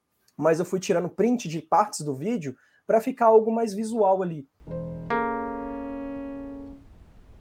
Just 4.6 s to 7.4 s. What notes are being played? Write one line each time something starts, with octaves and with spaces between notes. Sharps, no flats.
E1 C5
A#3 C#4 G#4 A4